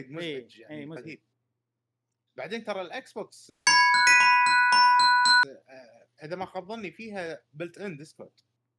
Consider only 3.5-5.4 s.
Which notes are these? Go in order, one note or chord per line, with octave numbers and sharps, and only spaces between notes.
B5 G#6 C#7
F#6
B6 D#7
B5
F#6
B5
F#6
F#6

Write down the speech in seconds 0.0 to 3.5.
إيه، مزعج إيه، يعني مزعج. بعدين ترى ال Xbox